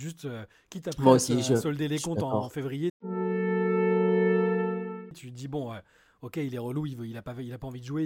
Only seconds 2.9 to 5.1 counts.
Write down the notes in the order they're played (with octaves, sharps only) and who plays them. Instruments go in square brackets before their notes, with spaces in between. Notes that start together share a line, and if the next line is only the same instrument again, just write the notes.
[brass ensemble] F#3 A#3 A4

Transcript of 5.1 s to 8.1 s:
tu dis bon, ok, il est relou, il veut, il a pas, il a pas envie de jouer,